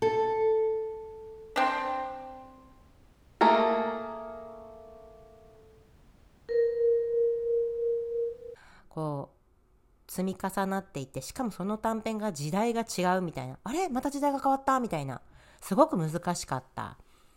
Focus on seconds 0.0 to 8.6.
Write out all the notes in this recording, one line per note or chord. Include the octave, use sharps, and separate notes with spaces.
A4
C4 D4
A3 A#3 G#4 A#4
A#4 B4